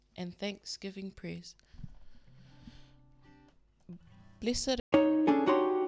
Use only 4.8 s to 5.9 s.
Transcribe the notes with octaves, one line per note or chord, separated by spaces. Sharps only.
D#4 C#5
C#4 D4 G#4 A4
D4 D#4 F#4 G4 C#5 C6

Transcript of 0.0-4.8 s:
and thanksgiving prayers. Blessed